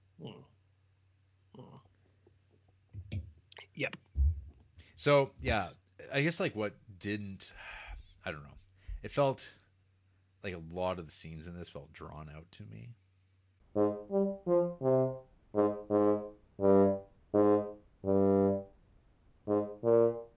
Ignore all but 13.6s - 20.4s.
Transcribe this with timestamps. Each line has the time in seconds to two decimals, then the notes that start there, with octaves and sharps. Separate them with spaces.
13.76 G#2
14.11 G3
14.47 F3
14.82 C3
15.55 G#2
15.90 G#2
16.61 G2
17.34 G#2
18.05 G2
19.48 G#2
19.84 A#2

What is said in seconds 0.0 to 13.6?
Mm. Mm. Yep. So yeah, I guess like what didn't, I don't know. It felt like a lot of the scenes in this felt drawn out to me.